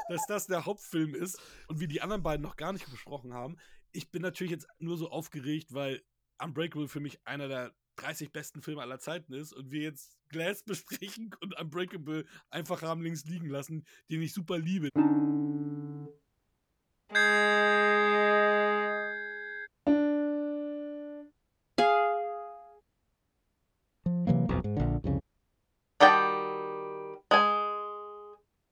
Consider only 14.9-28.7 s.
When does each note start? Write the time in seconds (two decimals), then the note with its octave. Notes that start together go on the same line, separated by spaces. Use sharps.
14.96 D3 C#4 D#4 A5
17.15 G#3 D#5 G6 G#6 C7
19.87 D4
21.78 G#4 F5
24.06 F3
24.27 C3 E3 F#3 A#3
24.49 D#1 B1 F2
24.64 G#2
24.77 A#1 D3
25.04 C2 F2 C#3
26.00 D#3 G3 F#4 G5 A5
27.31 G#3 G#5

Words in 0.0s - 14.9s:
Dass das der Hauptfilm ist und wir die anderen beiden noch gar nicht besprochen haben. Ich bin natürlich jetzt nur so aufgeregt, weil Unbreakable für mich einer der 30 besten Filme aller Zeiten ist und wir jetzt Glass besprechen und Unbreakable einfach haben links liegen lassen, den ich super liebe.